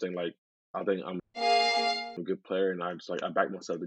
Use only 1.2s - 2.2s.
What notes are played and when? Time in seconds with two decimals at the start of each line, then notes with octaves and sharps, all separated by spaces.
1.39 A#3 G#4 F5